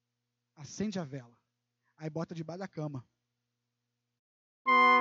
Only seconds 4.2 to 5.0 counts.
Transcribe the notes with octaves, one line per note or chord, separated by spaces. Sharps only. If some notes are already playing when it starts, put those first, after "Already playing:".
B3 F#4 C6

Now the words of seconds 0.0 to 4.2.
acende a vela, aí bota debaixo da cama.